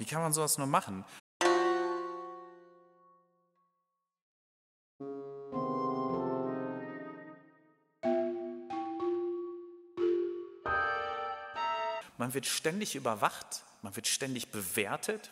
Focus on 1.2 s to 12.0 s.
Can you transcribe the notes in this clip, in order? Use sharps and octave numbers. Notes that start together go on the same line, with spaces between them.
F3 F#4
C#3
C3 D#3 B3 C4 C6
F3 A4
D#4
B3 F4 E5
E4 G5
F4
F4 G4 A4
A#3 A4 D5 G5 D#6 G6
A3 A4 E5 A#5